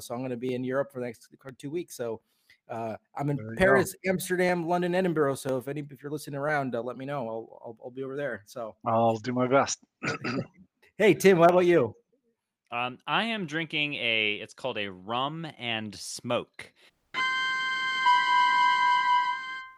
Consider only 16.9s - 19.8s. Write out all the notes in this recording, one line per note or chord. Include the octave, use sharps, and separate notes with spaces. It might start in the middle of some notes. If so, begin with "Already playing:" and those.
C6 G6
B5